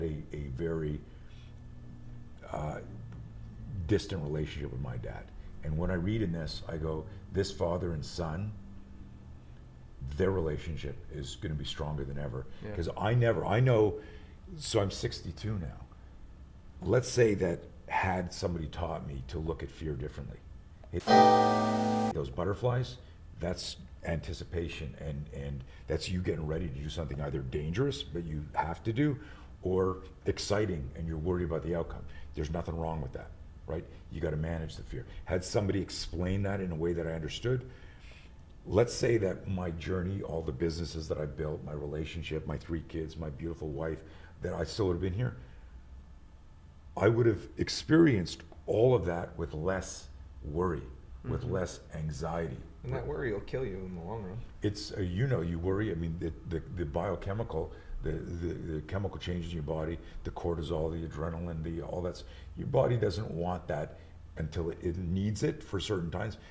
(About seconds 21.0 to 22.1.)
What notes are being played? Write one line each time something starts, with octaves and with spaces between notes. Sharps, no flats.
A2 B3 D4 D#4 G4 D#5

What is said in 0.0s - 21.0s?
a, a very uh, distant relationship with my dad. And when I read in this, I go, this father and son, their relationship is going to be stronger than ever. Yeah. Because I never, I know, so I'm 62 now. Let's say that had somebody taught me to look at fear differently. Hey,